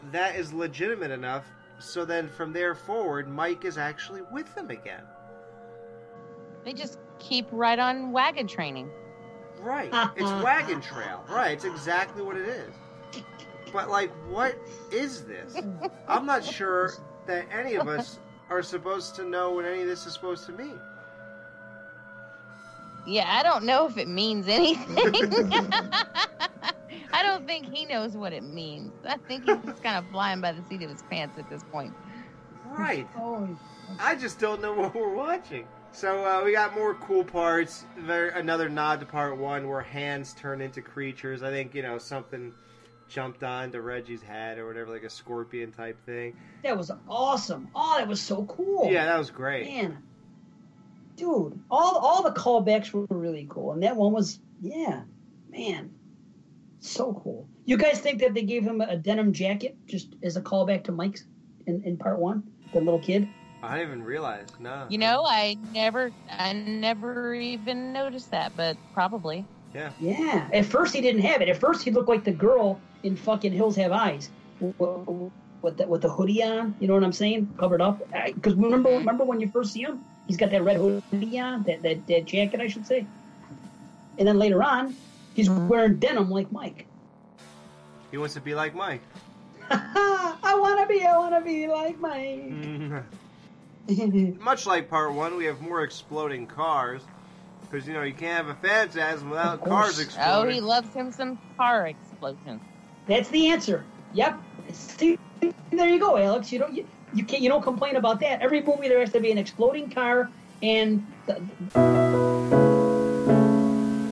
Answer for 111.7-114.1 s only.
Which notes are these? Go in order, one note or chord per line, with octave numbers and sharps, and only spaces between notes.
B2 B3 E4 E5
E5
B4
C#3 A3 C#4 E4 B4
C#3 A3 C#4